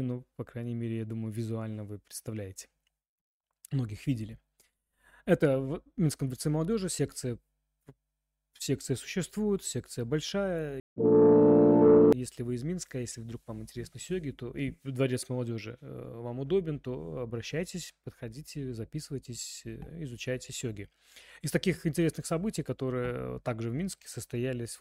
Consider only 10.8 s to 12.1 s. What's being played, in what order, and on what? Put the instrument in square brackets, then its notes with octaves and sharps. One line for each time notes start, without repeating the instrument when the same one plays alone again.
[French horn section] A#2 F3 A3 D4 A4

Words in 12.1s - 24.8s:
Если вы из Минска, если вдруг вам интересны сёги, то и дворец молодежи э, вам удобен, то обращайтесь, подходите, записывайтесь, э, изучайте сёги. Из таких интересных событий, которые также в Минске состоялись